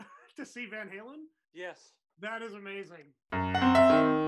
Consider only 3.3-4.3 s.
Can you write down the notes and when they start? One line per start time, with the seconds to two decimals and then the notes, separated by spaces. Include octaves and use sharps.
3.32 F#2
3.55 F#5
3.62 C4
3.75 E5
3.90 D#3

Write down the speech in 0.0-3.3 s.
to see Van Halen? Yes, That is amazing.